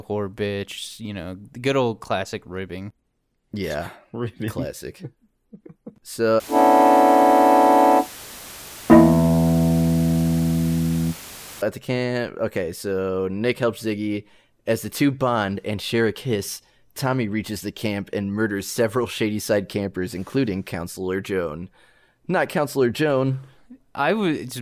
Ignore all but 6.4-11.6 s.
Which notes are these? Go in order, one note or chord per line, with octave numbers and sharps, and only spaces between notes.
B3 C#4 D4 E4 A4
E2 A#3 E4 D#5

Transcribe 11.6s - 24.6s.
at the camp, okay, so Nick helps Ziggy as the two bond and share a kiss. Tommy reaches the camp and murders several Shady Side campers, including Counselor Joan. Not Counselor Joan. I was